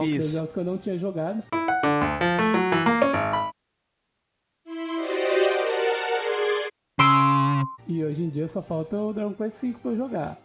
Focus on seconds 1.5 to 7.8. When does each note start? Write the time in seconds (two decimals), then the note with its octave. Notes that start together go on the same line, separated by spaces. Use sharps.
1.52 E4
1.68 F#5
1.83 D3
2.01 D2
2.21 F3
2.39 A3
2.54 F#3
2.72 E3
2.86 A#3
3.02 C#4
3.13 G#1
3.33 B5
4.64 E4 C6 C7
4.95 F#4 G4 C5 D5 D#5
5.48 A#4 F#5 A5
6.11 G#4 D5 G#5 C6
6.99 C#3 C6 E6 D7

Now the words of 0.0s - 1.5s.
Dois Isso. jogos que eu não tinha jogado.